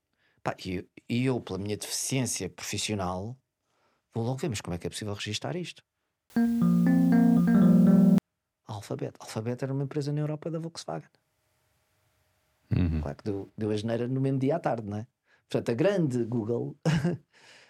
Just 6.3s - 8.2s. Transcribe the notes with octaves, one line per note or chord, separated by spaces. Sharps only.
A#3
F3
C4
A#3
F3
A#3
G3
F3
G3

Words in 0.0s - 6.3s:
Pá, e, eu- eu, pela minha deficiência profissional, vou logo ver, mas como é que é possível registar isto?